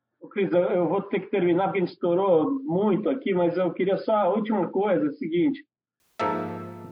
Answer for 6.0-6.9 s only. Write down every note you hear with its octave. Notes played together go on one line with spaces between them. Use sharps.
G#2 F3 A#3 A4 E5